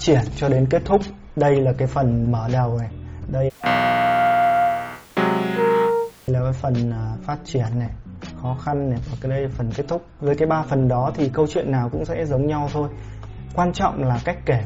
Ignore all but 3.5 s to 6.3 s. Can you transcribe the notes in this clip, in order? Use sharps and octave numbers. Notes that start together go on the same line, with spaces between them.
B1 E2 F5
C3 F#3 G#3
A#4